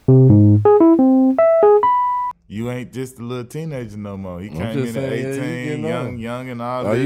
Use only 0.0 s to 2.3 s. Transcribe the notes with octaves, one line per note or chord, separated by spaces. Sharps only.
C3
G#2
G#4
E4
C4
E5
G#4
B5